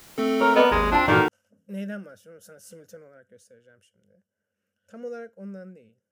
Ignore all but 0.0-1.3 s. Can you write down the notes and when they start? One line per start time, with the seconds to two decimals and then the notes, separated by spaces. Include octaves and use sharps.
0.18 A3 C4 A4
0.41 A#4 C#5
0.56 B3 A#4 D5 D#5
0.71 G#1 D#2 G#3
0.92 C4 D4 F4 A5
1.08 G2 A#2 D#3 E3 A#3 F#4 A4 D5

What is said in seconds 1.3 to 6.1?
neyden bahsediyorum sana simultan olarak göstereceğim şimdi. Tam olarak ondan değil.